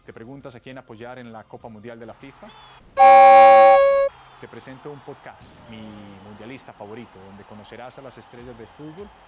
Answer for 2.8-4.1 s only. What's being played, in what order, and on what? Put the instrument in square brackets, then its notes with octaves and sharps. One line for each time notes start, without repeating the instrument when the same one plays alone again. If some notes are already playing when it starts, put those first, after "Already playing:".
[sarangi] C#5 [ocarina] G5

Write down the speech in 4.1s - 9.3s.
Te presento un podcast, mi mundialista favorito, donde conocerás a las estrellas de fútbol